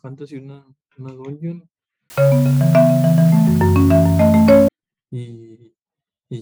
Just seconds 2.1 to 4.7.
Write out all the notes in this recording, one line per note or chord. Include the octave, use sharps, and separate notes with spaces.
C#3 C#5
B3
C#3
E3
B3 E5
C#3
E3
E3
A3
F#2
F#2
C#4
E3 E5
F#2
A3 D#5
A3
C#4 C#5